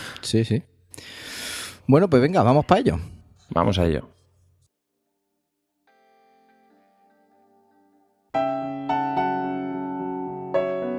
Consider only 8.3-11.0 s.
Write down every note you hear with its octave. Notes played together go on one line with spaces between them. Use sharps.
C#3 E5 G5
C#3
C#3 F#5 A5
F#3 F#5 A5
C#4
F#3
F#3
C#3
F#3 C#5 E5
B3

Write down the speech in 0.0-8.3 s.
Sí, sí. Bueno, pues venga, vamos para ello. Vamos a ello.